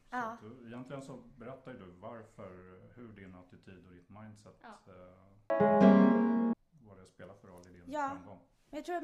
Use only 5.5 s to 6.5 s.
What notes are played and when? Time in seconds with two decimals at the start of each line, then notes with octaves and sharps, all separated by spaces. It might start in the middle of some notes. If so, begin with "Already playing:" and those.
Already playing: C#4 E4
5.60 G#3
5.80 G3 A#3 C4 G4 A#4 E5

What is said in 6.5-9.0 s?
vad det spelar för roll i din Ja. framgång. men jag tror att